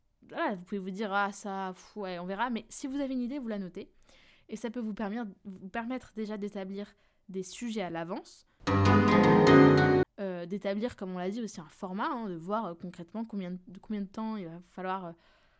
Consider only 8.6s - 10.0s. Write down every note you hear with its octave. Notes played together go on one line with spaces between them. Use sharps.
G2
G#3 B3
F3 G#3
D#3
F#2 D3 F#4 D#5 C6
F#4